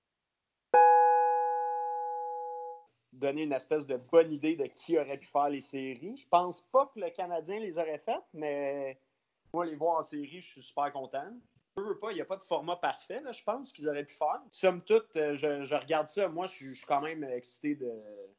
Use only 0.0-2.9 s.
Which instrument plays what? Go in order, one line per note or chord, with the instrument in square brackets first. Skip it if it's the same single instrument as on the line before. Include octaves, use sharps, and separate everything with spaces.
[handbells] B4 G#5